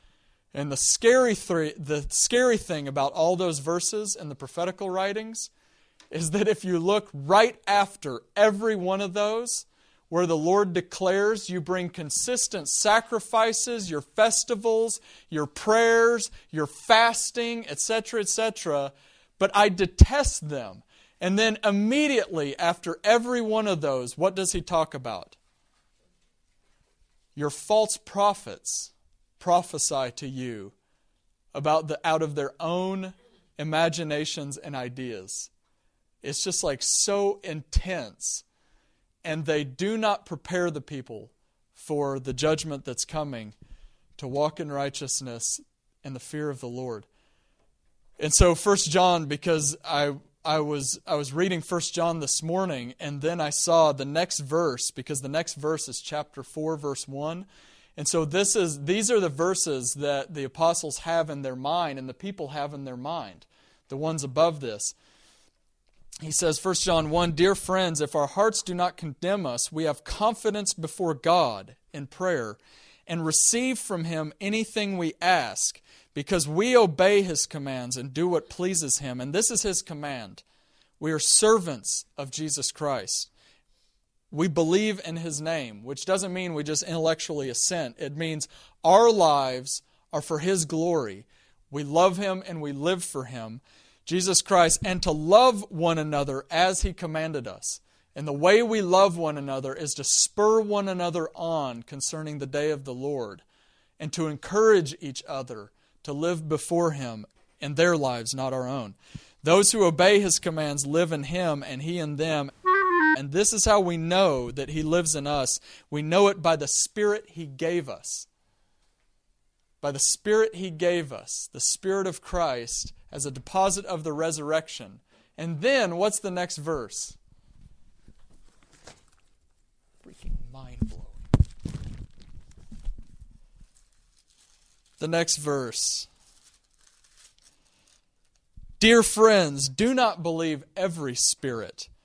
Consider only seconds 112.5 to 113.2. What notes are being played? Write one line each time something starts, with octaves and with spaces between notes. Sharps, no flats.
F#4
G4
F#4
F4
D#4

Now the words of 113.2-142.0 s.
And this is how we know that he lives in us. We know it by the Spirit he gave us. By the Spirit he gave us, the Spirit of Christ, as a deposit of the resurrection. And then, what's the next verse? Freaking mind blowing. The next verse. Dear friends, do not believe every spirit,